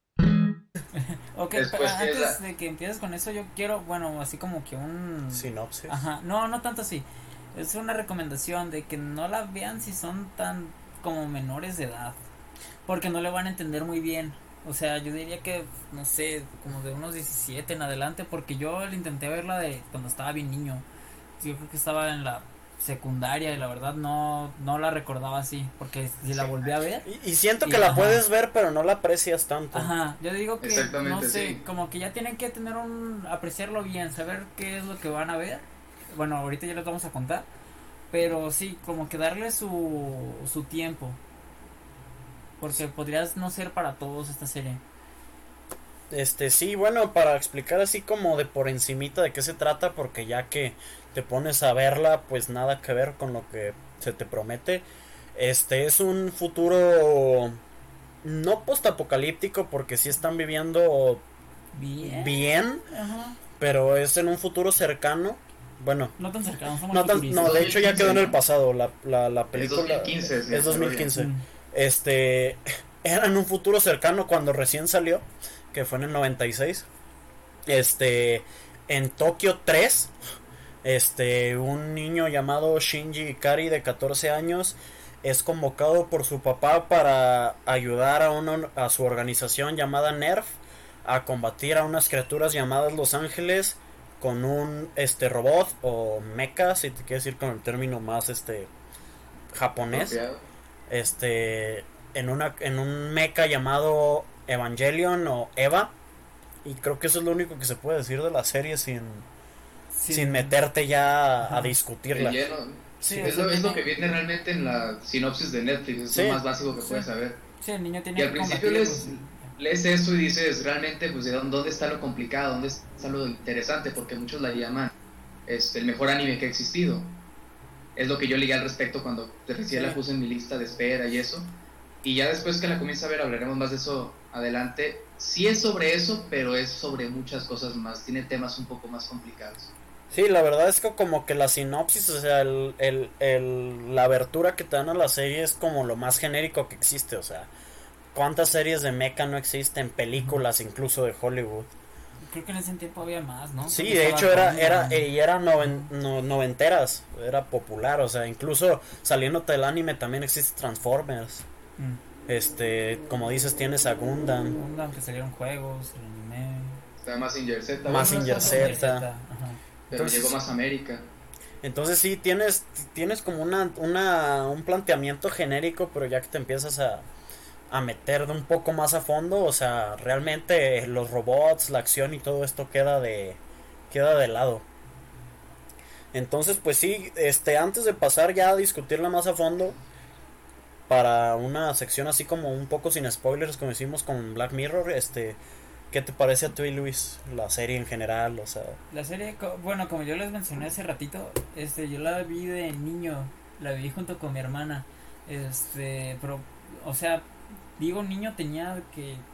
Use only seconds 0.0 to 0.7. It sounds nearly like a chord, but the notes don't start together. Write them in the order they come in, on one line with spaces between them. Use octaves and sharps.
E3 F#3 G#3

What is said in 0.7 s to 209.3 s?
ok, pero antes de que empieces con eso, yo quiero, bueno, así como que un. Sinopsis. Ajá, no, no tanto así. Es una recomendación de que no la vean si son tan como menores de edad. Porque no le van a entender muy bien. O sea, yo diría que, no sé, como de unos 17 en adelante. Porque yo le intenté verla de cuando estaba bien niño. Yo creo que estaba en la secundaria y la verdad no, no la recordaba así, porque si la volví a ver. Y, siento que la puedes ver, pero no la aprecias tanto. Ajá, yo digo que, no sé, como que ya tienen que tener un, apreciarlo bien, saber qué es lo que van a ver. Bueno, ahorita ya les vamos a contar, pero sí, como que darle su, su tiempo, porque podrías no ser para todos esta serie. Este, sí, bueno, para explicar así como de por encimita de qué se trata, porque ya que te pones a verla, pues nada que ver con lo que se te promete. Este es un futuro no postapocalíptico porque sí están viviendo bien, bien pero es en un futuro cercano. Bueno, no tan cercano, no, de hecho ya quedó en el pasado. La, la, película es 2015. Es 2015. Mm. Este era en un futuro cercano cuando recién salió, que fue en el 96. Este en Tokio 3 este, un niño llamado Shinji Ikari de 14 años es convocado por su papá para ayudar a, a su organización llamada NERF a combatir a unas criaturas llamadas Los Ángeles con un este robot o mecha, si te quieres decir con el término más este japonés. Este en una en un mecha llamado Evangelion o Eva y creo que eso es lo único que se puede decir de la serie sin sin meterte ya a discutirla. Sí, es, lo, que viene realmente en la sinopsis de Netflix, es lo más básico que puedes saber. Sí, el niño tiene y al principio lees, lees eso y dices, realmente, pues, ¿dónde está lo complicado? ¿Dónde está lo interesante? Porque muchos la llaman este, el mejor anime que ha existido. Es lo que yo leí al respecto cuando recién la puse en mi lista de espera y eso. Y ya después que la comienza a ver, hablaremos más de eso adelante. Sí es sobre eso, pero es sobre muchas cosas más. Tiene temas un poco más complicados. Sí, la verdad es que como que la sinopsis, o sea, el, el, la abertura que te dan a la serie es como lo más genérico que existe, o sea, ¿cuántas series de mecha no existen? Películas incluso de Hollywood. Creo que en ese tiempo había más, ¿no? Sí, de hecho era, era, y era noventeras, era popular, o sea, incluso saliendo del anime también existe Transformers. Mm. Este, como dices, tienes a Gundam. Gundam, que salieron juegos, el anime. Está Massinger Z. Massinger Z. Pero llegó más América. Entonces sí, tienes, tienes como una, una, un planteamiento genérico, pero ya que te empiezas a, a meter de un poco más a fondo, o sea, realmente los robots, la acción y todo esto queda de, queda de lado. Entonces, pues sí, este, antes de pasar ya a discutirla más a fondo, para una sección así como un poco sin spoilers como hicimos con Black Mirror, este ¿qué te parece a tú y Luis la serie en general, o sea? La serie bueno, como yo les mencioné hace ratito, este yo la vi de niño, la vi junto con mi hermana. Este, pero o sea, digo niño tenía que